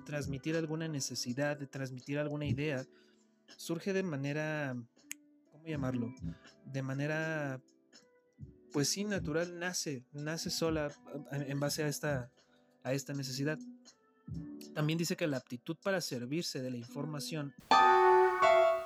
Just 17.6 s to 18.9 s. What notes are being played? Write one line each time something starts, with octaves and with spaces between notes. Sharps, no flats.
F#4 G5 A5 D6 D#6
E5 F5 C#6